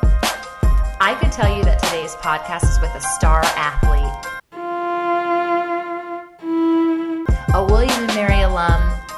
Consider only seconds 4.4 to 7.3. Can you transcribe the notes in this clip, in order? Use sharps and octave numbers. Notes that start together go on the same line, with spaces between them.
F4
E4